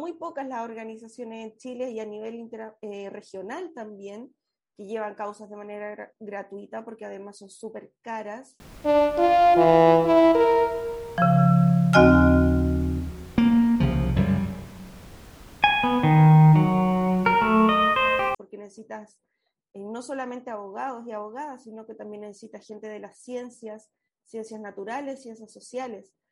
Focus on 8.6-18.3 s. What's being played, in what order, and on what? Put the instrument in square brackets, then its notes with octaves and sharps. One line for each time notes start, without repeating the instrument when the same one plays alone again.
[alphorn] D4
F4
E3
E4
A#4
[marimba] C#3 F3
D#2 C4 F#4 D#5 G#5 F6
[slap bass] A#3
C2 C#3 F3
F#2 C#3 G3
[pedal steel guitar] G#5
B3
D#3
F#3
A#4
A3
D#5
C5
G4